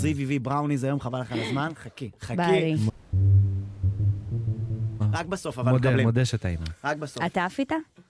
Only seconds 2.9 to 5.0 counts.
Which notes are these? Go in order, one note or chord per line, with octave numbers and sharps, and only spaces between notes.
F#2
G2
F#2
G#2
A#2
A2
A2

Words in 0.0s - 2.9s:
זיו הביא בראוניז היום, חבל לך על הזמן, חכי, חכי.